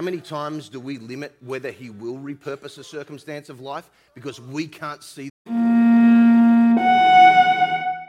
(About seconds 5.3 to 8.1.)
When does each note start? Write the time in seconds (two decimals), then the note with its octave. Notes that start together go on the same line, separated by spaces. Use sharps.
5.51 A#3
6.80 F#5